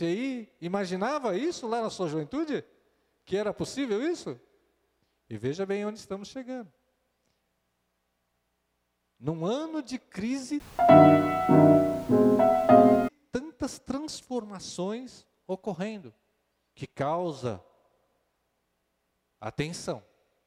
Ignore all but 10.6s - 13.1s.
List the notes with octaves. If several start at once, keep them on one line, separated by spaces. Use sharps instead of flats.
F5
G2 D#3 F#3 E5 F#5
G2 D#3 F#3
B2 G#3 C4
E5 F#5
B2 G#3 C4 D#5 F5